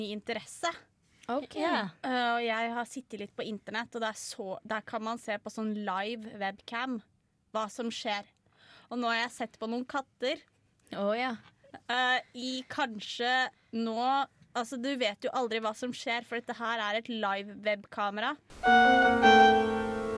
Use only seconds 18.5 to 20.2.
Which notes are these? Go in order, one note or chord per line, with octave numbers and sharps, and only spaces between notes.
A#3 F#5
C4
A#3
A3 G5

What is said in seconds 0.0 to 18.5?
ny interesse. Ja. Uh, og jeg har sittet litt på internett, og det er så, der kan man se på sånn live webcam hva som skjer. Og nå har jeg sett på noen katter Oh, yeah. uh, i kanskje nå Altså, du vet jo aldri hva som skjer, for dette her er et live webkamera.